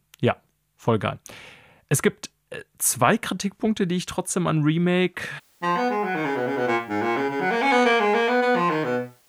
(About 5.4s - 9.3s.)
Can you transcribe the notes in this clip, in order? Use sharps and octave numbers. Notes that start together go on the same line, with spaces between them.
F3
B3
G#3
F#3
D#3
C#3
B2
C#3
B2
A#2
G#2
A#2
C#3
C#3
F#3
A#3
C#4
B3
A#3
G#3
A#3
B3
B3
F3
D#3
B2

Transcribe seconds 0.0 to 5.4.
ja, voll geil. Es gibt zwei Kritikpunkte, die ich trotzdem an Remake